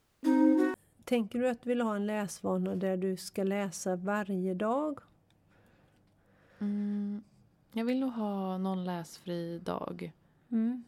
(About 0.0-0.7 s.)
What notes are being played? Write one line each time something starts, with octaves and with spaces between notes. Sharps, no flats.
C4 D#4
F#4